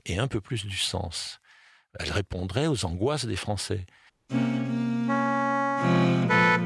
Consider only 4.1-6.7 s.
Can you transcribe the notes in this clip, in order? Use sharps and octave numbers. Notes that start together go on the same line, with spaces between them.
C3 A#3 C#4
A#3
C#4
C3 F3 G#3
A#2 F3 A4 B4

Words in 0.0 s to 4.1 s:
et un peu plus du sens elle répondrait aux angoisses des Français.